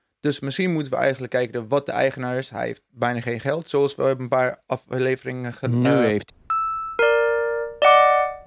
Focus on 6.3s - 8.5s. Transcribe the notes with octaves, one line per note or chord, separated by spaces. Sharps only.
E6
A#4 D5
D5 D#5 F#5 D6